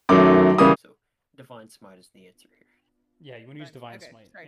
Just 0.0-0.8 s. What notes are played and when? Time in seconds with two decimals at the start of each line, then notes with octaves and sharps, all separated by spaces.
0.09 F#2 D#3 F#3 A3 D6
0.58 C#3 E3 G3 A#3 D#6